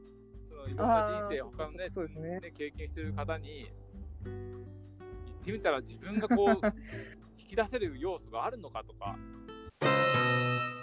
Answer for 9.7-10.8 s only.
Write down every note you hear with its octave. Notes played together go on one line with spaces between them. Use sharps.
C#2 C5 D#5 E6
B2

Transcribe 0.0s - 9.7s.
そのいろんな人生、他のねそうですね経験してる方に、言ってみたら自分がこう、引き出せる要素があるのかとか、